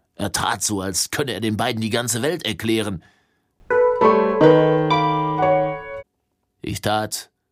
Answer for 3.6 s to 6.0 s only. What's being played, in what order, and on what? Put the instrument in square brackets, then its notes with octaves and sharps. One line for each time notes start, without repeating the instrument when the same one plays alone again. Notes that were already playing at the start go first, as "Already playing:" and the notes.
[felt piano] A4 [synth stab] B4
[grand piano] G3 A3 [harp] A4 C5 C#5 [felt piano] B5 C#6
[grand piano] D#3 [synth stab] D#4 A#4 B4
[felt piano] F5 [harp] B5 [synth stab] D6
[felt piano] C#5 F#5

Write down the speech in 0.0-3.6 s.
Er tat so, als könne er den beiden die ganze Welt erklären.